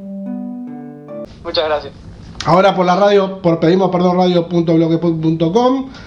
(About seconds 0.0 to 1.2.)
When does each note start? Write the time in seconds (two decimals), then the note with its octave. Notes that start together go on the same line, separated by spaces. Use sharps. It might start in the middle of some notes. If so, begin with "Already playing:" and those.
Already playing: G3
0.26 B3
0.67 D3
1.08 A2 D5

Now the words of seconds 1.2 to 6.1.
Muchas gracias. Ahora por la radio, por pedimos perdón radio.blogspot.com,